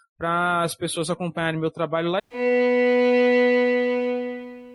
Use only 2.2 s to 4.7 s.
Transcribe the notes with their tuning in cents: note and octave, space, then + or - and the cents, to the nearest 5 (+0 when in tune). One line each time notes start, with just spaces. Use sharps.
B3 +0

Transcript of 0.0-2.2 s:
para as pessoas acompanharem meu trabalho lá.